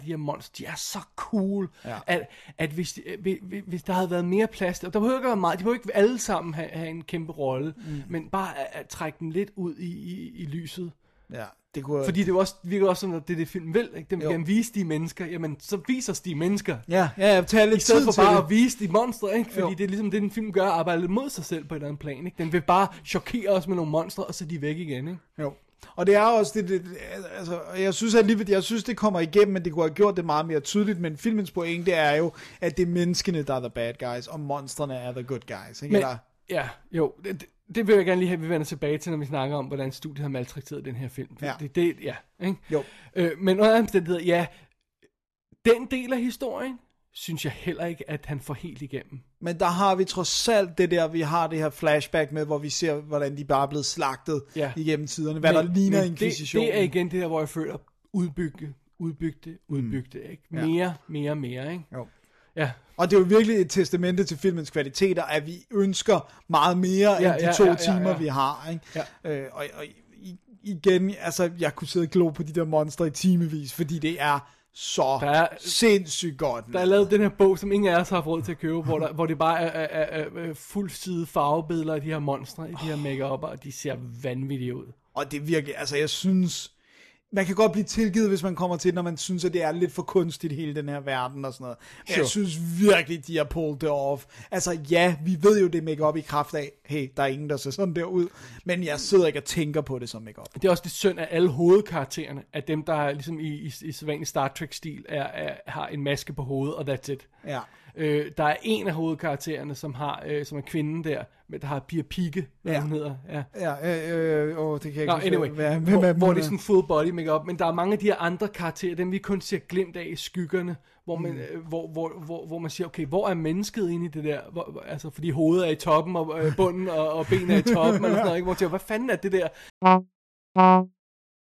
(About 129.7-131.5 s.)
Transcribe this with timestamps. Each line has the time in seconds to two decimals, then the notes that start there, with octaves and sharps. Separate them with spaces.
129.83 F#3
130.57 F#3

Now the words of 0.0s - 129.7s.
i de her monster. De er så cool, Ja. at, at hvis, de, hvis, hvis der havde været mere plads, og der behøver ikke være meget, de behøver ikke alle sammen have, have en kæmpe rolle, mm. men bare at, at trække dem lidt ud i, i, i lyset. Ja det kunne, Fordi det også, virker også sådan, at det er det film vil, ikke? Den vil Jo. gerne vise de mennesker, jamen så viser os de mennesker. Ja, ja, ja tag lidt I stedet for bare det. at vise de monstre, ikke? Fordi Jo. det er ligesom det, den film gør, arbejde lidt mod sig selv på et eller andet plan, ikke? Den vil bare chokere os med nogle monstre, og så er de væk igen, ikke? Jo. Og det er også det, det altså, jeg synes alligevel, jeg synes det kommer igennem, men det kunne have gjort det meget mere tydeligt, men filmens pointe er jo, at det er menneskene, der er the bad guys, og monstrene er the good guys, ikke? Men, Eller, ja, jo, det, det vil jeg gerne lige have, vi vender tilbage til, når vi snakker om, hvordan studiet har maltrakteret den her film. Ja. Det, det, ja, ikke? Jo. Øh, men under omstændigheder, ja, den del af historien, synes jeg heller ikke, at han får helt igennem. men der har vi trods alt det der, vi har det her flashback med, hvor vi ser, hvordan de bare er blevet slagtet Ja. igennem tiderne, hvad der ligner det, inkvisition. det er igen det der, hvor jeg føler, udbygge, udbygge, udbygge, ikke? Ja. Mere, mere, mere, ikke? Jo. Ja, Og det er jo virkelig et testamente til filmens kvaliteter, at vi ønsker meget mere Ja, end de ja, to ja, ja, timer, ja. vi har. Ikke? Ja. Øh, og, og igen, altså, jeg kunne sidde og glo på de der monster i timevis, fordi det er så Der er- sindssygt godt. der er lavet den her bog, som ingen af os har haft råd til at købe, hvor, der, hvor det bare er, er, er, er fuld side farvebilleder af de her monstre, i de her make og de ser vanvittige ud. Og det er virkelig, altså jeg synes, man kan godt blive tilgivet, hvis man kommer til, når man synes, at det er lidt for kunstigt, hele den her verden og sådan noget. Men Sure. jeg synes virkelig, de har pulled det off. Altså ja, vi ved jo, det er make-up i kraft af, hey, der er ingen, der ser sådan der ud. Men jeg sidder ikke og tænker på det som make-up. Det er også det synd af alle hovedkaraktererne, at dem, der er ligesom i, i, i sædvanlig Star Trek-stil, er, er, har en maske på hovedet, og that's it. Ja. Øh, der er en af hovedkaraktererne, som, har, øh, som er kvinden der, men der har Pia Pigge, hvad Ja. hun hedder. Ja. Ja, øh, øh, åh, det kan jeg ikke Nå, huske, anyway, hvad, hvem hvor, er hvor det er sådan full body makeup, men der er mange af de her andre karakterer, dem vi kun ser glimt af i skyggerne, hvor man, Mm. øh, hvor, hvor, hvor, hvor man siger, okay, hvor er mennesket inde i det der, hvor, altså fordi hovedet er i toppen, og øh, bunden og, og benene er i toppen, eller sådan noget, ikke? hvor man siger, hvad fanden er det der,